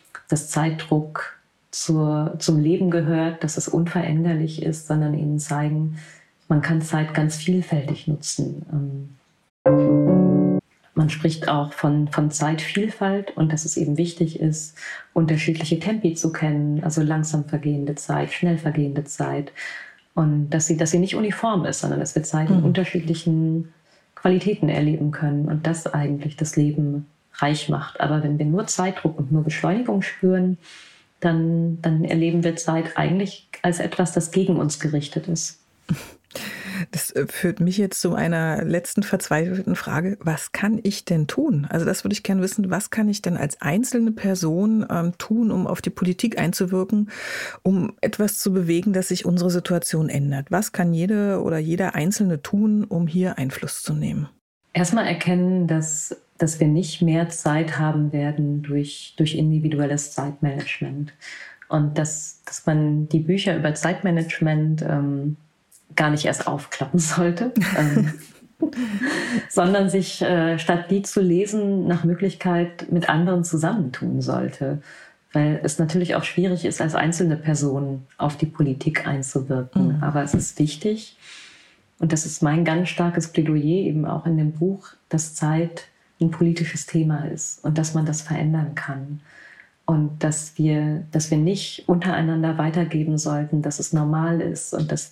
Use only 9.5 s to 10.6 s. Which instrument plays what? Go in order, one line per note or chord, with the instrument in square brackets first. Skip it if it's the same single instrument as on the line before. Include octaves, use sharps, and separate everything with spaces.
[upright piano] D3 C5
D3
F#3 C#5
D3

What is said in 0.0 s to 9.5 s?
dass Zeitdruck zur, zum Leben gehört, dass es unveränderlich ist, sondern ihnen zeigen, man kann Zeit ganz vielfältig nutzen.